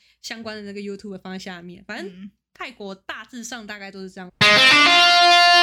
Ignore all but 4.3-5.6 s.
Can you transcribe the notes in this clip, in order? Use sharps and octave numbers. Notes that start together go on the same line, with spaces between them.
G#3
C4
D4
F4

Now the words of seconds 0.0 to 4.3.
相关的那个 YouTube 放在下面。反正嗯泰国大致上大概都是这样。